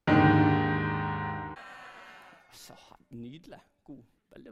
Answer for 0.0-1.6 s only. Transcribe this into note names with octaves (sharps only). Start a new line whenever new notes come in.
D#2 G#2 D3 D#3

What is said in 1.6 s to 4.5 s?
Så Nydelig. God. Veldig